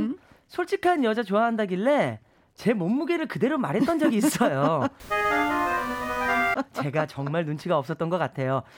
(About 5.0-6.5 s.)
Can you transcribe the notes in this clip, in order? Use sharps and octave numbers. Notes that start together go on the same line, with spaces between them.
G#4 D#5
D#5
D4 F5
F4 D#5
B3 C5
D5
B3
D#5
B3
G5
G4 F5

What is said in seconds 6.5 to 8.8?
제가 정말 눈치가 없었던 것 같아요.